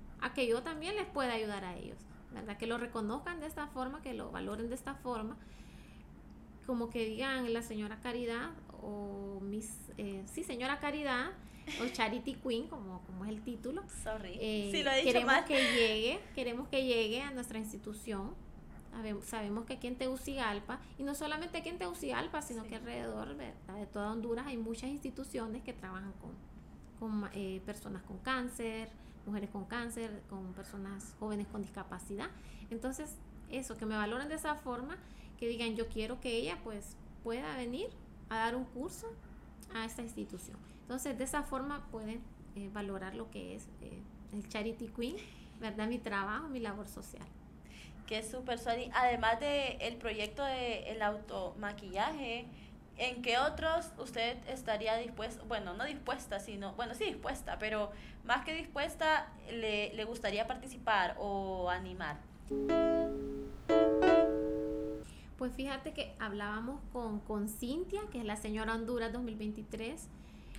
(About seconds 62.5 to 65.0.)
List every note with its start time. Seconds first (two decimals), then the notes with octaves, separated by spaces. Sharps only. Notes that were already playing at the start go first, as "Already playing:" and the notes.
Already playing: A3 C#4 G#4
62.69 E4
63.69 D#4 E4 A4 C#5
64.02 F#4
64.07 E4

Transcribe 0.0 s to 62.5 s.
a que yo también les pueda ayudar a ellos, ¿verdad? Que lo reconozcan de esta forma, que lo valoren de esta forma, como que digan la señora Caridad o mis, eh, sí, señora Caridad o Charity Queen, como, como es el título. Sorry. Eh, sí, lo he dicho queremos que llegue, queremos que llegue a nuestra institución Sabemos que aquí en Tegucigalpa, y no solamente aquí en Tegucigalpa, sino que alrededor de toda Honduras hay muchas instituciones que trabajan con, con eh, personas con cáncer, mujeres con cáncer, con personas jóvenes con discapacidad. Entonces, eso, que me valoren de esa forma, que digan, yo quiero que ella pues pueda venir a dar un curso a esta institución. Entonces, de esa forma pueden eh, valorar lo que es eh, el Charity Queen, ¿verdad? Mi trabajo, mi labor social que es súper suave. Además del el proyecto de el automaquillaje, ¿en qué otros usted estaría dispuesta, bueno, no dispuesta, sino, bueno, sí dispuesta, pero más que dispuesta, le, le gustaría participar o animar?